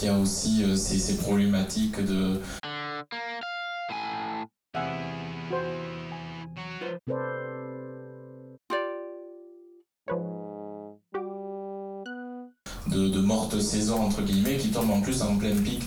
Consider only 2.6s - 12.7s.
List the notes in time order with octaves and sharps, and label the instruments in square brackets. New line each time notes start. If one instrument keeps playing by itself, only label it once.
[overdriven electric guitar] D3
A#3
F5
A2 G#5
[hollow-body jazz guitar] E2 C3 [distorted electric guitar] E4 G#4 [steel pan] E5 F#5 G#5
[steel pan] F#4 C5
G#5
[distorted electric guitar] F#3 F#4
[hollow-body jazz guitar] F4 B4 C5
[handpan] C3 C4 A4 B4 C5 D5
[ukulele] F4 G4 D5
[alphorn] G#2 [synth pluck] F3 B4 C#5
[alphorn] G3 [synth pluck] F#4 G4 D6
[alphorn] B3 [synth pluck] F#6